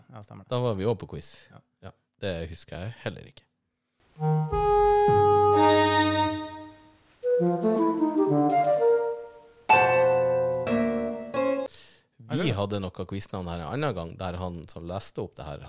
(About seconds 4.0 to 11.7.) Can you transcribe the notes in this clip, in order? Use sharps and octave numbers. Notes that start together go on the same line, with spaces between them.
D#3
F1 G#4
G2
D#4 A#6
B4
F3
A3
E4
D#4
G4
D3
F5
D5
A#4
F2 B2 C5 F#5 A5
D2 A#3 E5
C#4 C5